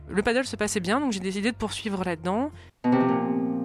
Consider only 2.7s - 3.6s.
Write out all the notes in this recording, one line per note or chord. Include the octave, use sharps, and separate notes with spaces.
B2
C3
F3
A#2